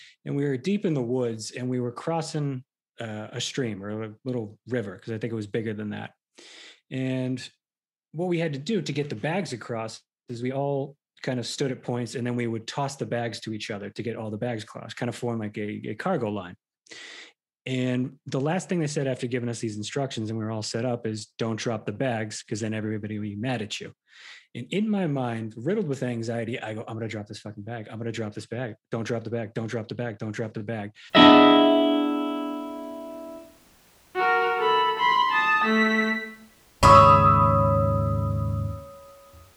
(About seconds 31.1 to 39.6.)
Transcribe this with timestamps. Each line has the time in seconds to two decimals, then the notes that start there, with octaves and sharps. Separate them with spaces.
31.15 B3 D4 E4 G#4 D#5 E5
34.16 F#4 A#4
34.59 A4 B5
34.98 B5 C6
35.32 A5 D#6
35.65 A3 B6
36.83 D#2 G#2 C#3 C#5 E5 B5 D#6 E6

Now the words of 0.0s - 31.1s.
And we were deep in the woods and we were crossing uh, a stream or a little river because I think it was bigger than that. And what we had to do to get the bags across is we all kind of stood at points and then we would toss the bags to each other to get all the bags across, kind of form like a, a cargo line. And the last thing they said after giving us these instructions and we were all set up is don't drop the bags because then everybody will be mad at you. And in my mind, riddled with anxiety, I go, I'm going to drop this fucking bag. I'm going to drop this bag. Don't drop the bag. Don't drop the bag. Don't drop the bag.